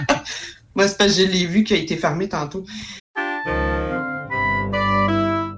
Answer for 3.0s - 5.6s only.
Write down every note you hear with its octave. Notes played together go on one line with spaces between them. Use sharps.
D4 F4 G4 A5
C#2 D#3 F3
D3 C4 F5
G1 G2 C3 B5
D5 B5
E4 E6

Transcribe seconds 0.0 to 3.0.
Moi, c'est parce que je l'ai vu qui a été fermé tantôt.